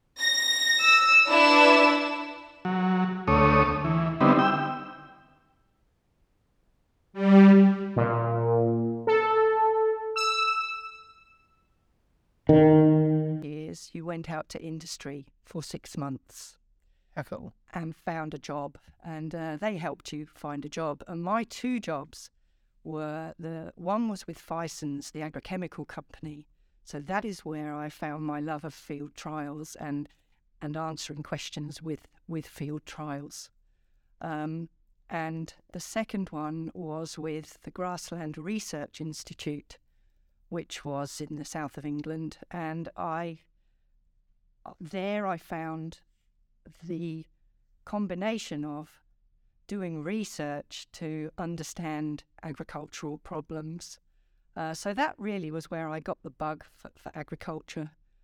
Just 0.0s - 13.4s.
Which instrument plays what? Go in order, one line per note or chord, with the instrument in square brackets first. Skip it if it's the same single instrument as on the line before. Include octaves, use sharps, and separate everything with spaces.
[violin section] A#6
[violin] E6
[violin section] D4 E4 B4 [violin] E7
[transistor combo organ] F#3
D2 A3 C#5 D#6
E3
D3 G3 B3 C4 D#4 E4
G5 E6
[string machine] G3
[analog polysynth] A#2
A4
E6
[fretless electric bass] D#3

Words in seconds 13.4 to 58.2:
years, you went out to industry for six months. And found a job. And uh, they helped you find a job. And my two jobs were the one was with Fisons, the agrochemical company. So that is where I found my love of field trials and and answering questions with with field trials. Um, and the second one was with the Grassland Research Institute, which was in the south of England. And I, there I found the combination of doing research to understand agricultural problems. Uh, so that really was where I got the bug for, for agriculture.